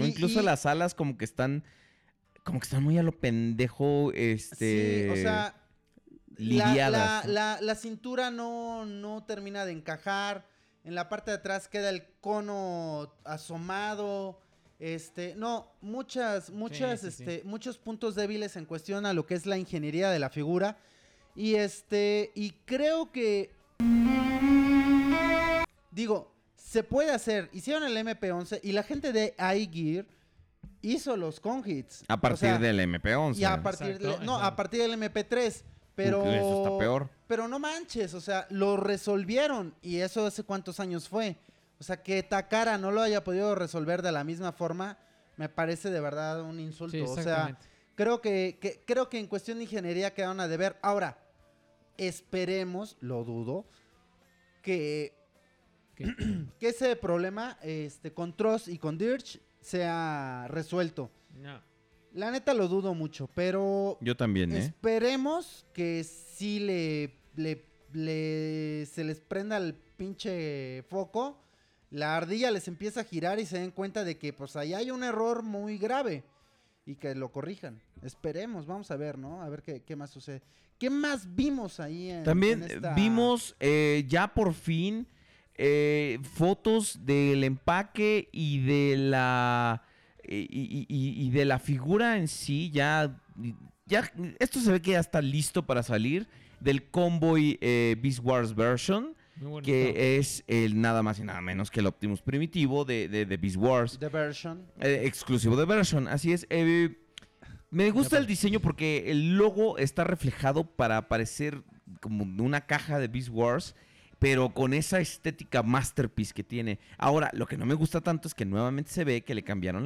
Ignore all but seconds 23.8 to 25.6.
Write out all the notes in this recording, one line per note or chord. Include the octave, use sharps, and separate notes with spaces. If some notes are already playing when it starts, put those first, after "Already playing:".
Already playing: A#3
C4
C#4
E4